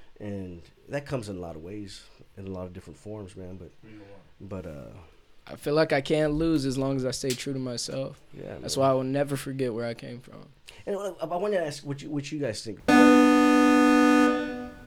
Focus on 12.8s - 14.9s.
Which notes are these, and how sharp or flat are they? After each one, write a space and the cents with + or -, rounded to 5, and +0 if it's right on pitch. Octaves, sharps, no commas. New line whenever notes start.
B3 +0 D4 +15